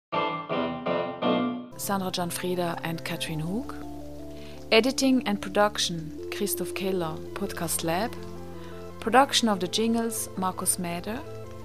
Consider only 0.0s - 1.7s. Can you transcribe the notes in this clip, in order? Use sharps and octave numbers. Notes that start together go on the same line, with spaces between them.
E3 G3 D4 A4 C5
E2 C3 G3 C4
F2 C3 G3 C4
B1 B2 A3 D4 F4